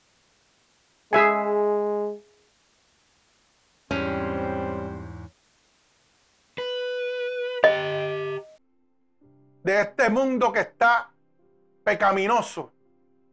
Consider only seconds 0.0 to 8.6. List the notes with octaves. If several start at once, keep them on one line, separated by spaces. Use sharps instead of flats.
G#3 G#4 E5 G#5
E2 G#2 G3 C4 C#4 C5
B4
G4 D#5 A#5